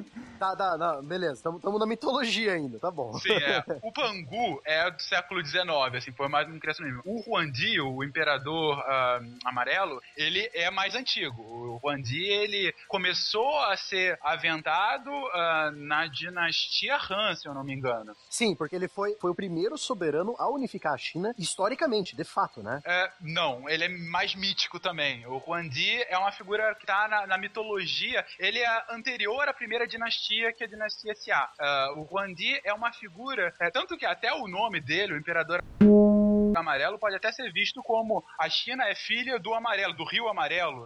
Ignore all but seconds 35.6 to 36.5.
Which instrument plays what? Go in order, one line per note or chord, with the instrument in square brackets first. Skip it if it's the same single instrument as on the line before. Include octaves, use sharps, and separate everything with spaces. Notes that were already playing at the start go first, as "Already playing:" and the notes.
[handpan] G#3